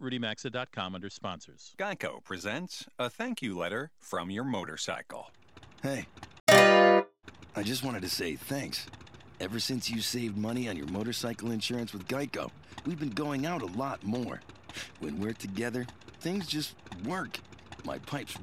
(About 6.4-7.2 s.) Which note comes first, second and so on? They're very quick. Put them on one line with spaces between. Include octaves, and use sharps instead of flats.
D#4 G3 F4 B4